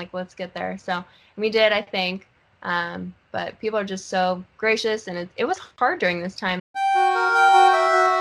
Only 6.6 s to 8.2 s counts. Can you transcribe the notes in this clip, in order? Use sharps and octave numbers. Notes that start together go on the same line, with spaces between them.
G5
F#4
A#4
G5
F#4
E5
F#4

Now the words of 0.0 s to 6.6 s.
like let's get there. So we did, I think. Um, but people are just so gracious, and it, it was hard during this time,